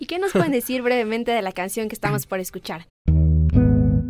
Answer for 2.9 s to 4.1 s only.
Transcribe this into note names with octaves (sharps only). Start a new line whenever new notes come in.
D#2
D#1 G#1 G#2 B3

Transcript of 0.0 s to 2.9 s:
¿Y qué nos pueden decir brevemente de la canción que estamos por escuchar?